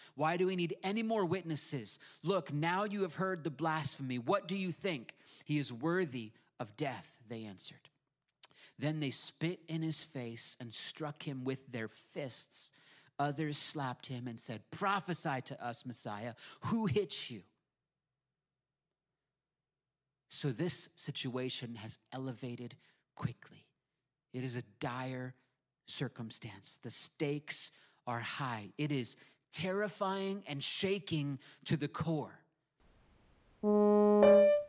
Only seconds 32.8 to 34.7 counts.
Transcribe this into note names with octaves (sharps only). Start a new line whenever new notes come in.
G#3
D5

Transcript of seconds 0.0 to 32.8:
Why do we need any more witnesses? Look, now you have heard the blasphemy. What do you think? He is worthy of death, they answered. Then they spit in his face and struck him with their fists. Others slapped him and said, Prophesy to us, Messiah. Who hits you? So this situation has elevated quickly. It is a dire circumstance. The stakes are high. It is terrifying and shaking to the core.